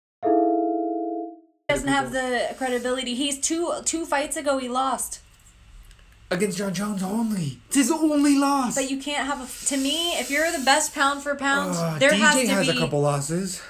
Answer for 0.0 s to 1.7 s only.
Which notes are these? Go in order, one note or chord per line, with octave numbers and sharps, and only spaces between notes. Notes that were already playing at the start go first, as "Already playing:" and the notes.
D#4 E4 G#4 A4 E5 F5